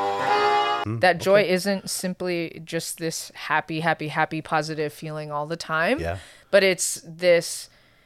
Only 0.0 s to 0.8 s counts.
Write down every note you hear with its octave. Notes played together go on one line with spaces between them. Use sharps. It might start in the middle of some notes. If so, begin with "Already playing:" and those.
Already playing: G2
C3
A#2 G#4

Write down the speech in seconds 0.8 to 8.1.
Hmm, that joy isn't simply just this happy, happy, happy, positive feeling all the time, Yeah. but it's this